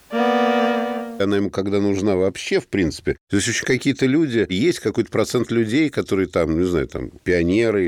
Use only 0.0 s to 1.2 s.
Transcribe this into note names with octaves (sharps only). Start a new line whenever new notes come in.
A#3 B3 D5